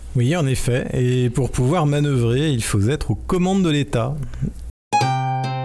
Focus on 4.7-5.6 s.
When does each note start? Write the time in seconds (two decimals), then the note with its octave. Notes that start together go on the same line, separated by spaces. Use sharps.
4.93 G#5
5.01 C3 G5
5.44 C4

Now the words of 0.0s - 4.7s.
Oui, en effet. Et pour pouvoir manœuvrer, il faut être aux commandes de l'État.